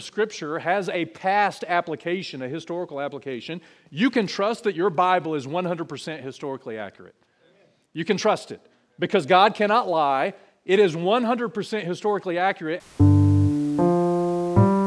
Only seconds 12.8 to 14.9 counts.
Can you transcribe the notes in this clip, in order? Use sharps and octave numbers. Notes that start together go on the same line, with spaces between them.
G2 D3
F3
A2 G3